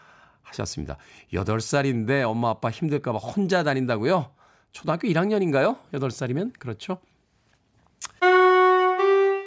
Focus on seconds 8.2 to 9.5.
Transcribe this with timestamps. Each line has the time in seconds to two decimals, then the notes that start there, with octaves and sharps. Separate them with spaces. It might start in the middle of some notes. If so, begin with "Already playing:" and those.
8.22 F#4
8.99 G4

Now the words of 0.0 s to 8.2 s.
하셨습니다. 8살인데 엄마 아빠 힘들까봐 혼자 다닌다고요? 초등학교 1학년인가요? 8살이면? 그렇죠?